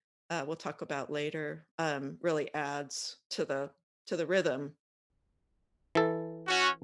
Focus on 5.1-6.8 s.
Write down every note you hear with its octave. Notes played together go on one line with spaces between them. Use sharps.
E3 A4
C#4 F#4